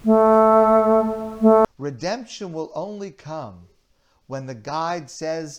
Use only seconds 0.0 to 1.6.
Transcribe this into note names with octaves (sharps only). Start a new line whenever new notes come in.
A3
A3